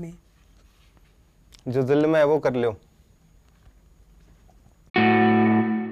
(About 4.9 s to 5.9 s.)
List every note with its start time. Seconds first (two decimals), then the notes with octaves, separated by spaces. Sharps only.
4.96 A2 F#4